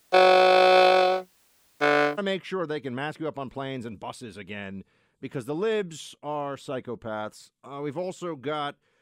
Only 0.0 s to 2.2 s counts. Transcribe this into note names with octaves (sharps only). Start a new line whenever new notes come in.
F#3
D3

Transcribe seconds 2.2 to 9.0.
to make sure they can mask you up on planes and buses again because the libs are psychopaths. Uh, we've also got